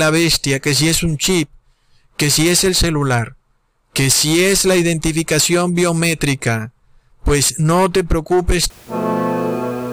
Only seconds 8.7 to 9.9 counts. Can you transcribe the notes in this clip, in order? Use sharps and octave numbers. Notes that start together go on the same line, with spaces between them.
B2 F3 A3